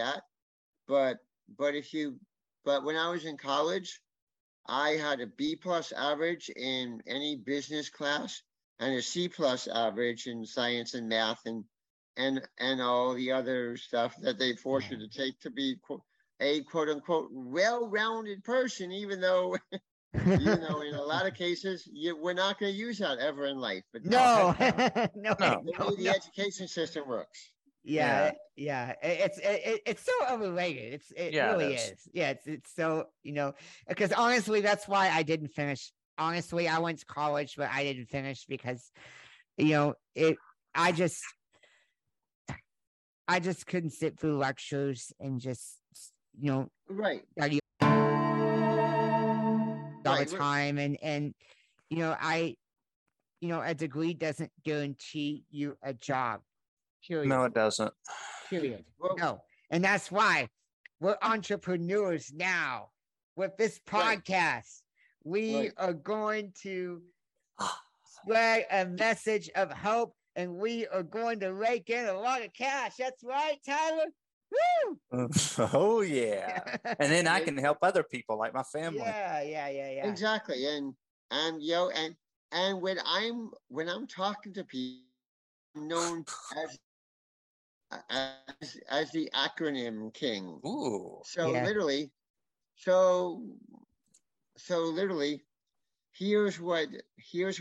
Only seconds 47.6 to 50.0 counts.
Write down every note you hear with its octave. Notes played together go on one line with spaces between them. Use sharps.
D3 A3 E4 A#5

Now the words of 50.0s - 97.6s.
all Right, the we're- time and and you know I you know a degree doesn't guarantee you a job. Period. No, it doesn't. Period. Well, No. And that's why we're entrepreneurs now. With this Right. podcast, we Right. are going to spread a message of hope and we are going to rake in a lot of cash. That's right, Tyler. Woo! oh yeah. And then I can help other people like my family. Yeah, yeah, yeah, yeah. Exactly. And and you know, and and when I'm when I'm talking to people I'm known as as as the acronym king. Ooh. So Yeah. literally, so so literally, here's what here's